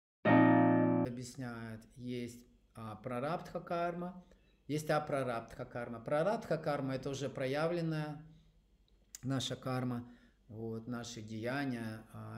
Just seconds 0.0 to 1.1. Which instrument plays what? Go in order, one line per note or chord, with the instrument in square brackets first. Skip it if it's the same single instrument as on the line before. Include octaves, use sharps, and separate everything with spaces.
[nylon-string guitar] A#2 F3 C4 D#4 D#5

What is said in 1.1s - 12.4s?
объясняет. Есть а, прарабдха карма, есть апрарабдха карма. Прарабдха карма это уже проявленная наша карма, вот, наши деяния, а,